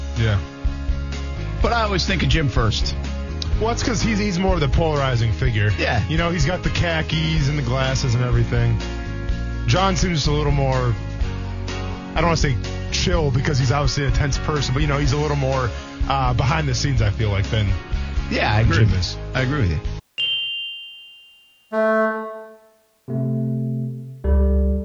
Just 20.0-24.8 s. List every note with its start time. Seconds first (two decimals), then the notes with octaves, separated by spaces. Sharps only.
20.18 F7 G7
21.72 A3
23.08 C3 A3
24.24 C#2 G3 A4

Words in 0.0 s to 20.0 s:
Yeah. But I always think of Jim first. Well, it's because he's he's more of the polarizing figure. Yeah. You know, he's got the khakis and the glasses and everything. John seems a little more. I don't want to say chill because he's obviously a tense person, but you know, he's a little more uh, behind the scenes. I feel like than Yeah, I agree. Jim with is. I agree with you.